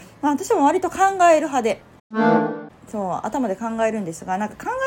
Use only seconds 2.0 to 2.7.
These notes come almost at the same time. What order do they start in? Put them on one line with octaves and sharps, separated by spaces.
A3 A#3 D4 E3 D#3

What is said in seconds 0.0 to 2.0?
まあ、私も割と考える派で